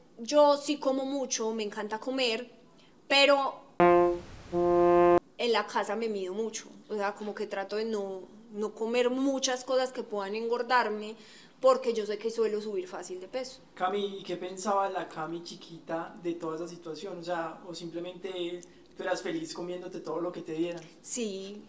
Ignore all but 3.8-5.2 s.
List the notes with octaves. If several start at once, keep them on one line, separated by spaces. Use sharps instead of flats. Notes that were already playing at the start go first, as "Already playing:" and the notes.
Already playing: F3
F3